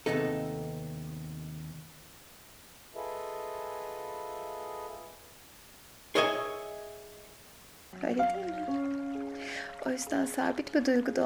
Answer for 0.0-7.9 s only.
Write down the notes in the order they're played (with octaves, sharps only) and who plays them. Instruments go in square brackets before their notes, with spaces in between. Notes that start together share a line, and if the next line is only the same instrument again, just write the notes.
[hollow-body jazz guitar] D#2 C3 B3 D#4 A4
[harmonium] F4 G#4 A4 B4 D#5 E5
[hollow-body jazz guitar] G#4 C#5 D#5 E5 G5 G#5